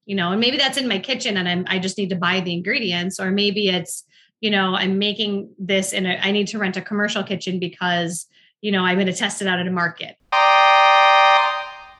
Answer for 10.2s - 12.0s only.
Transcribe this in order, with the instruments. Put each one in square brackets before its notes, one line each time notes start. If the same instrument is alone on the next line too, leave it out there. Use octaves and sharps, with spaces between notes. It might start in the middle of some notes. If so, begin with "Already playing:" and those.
[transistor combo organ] D5 G5 A#5 C6 D#6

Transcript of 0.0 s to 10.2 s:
You know, and maybe that's in my kitchen, and I'm I just need to buy the ingredients, or maybe it's, you know, I'm making this and I need to rent a commercial kitchen because you know, I'm going to test it out at a market.